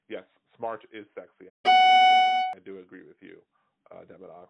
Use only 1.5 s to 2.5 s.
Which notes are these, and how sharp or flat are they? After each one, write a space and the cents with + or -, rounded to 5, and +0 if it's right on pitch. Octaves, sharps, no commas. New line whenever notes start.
F#5 +10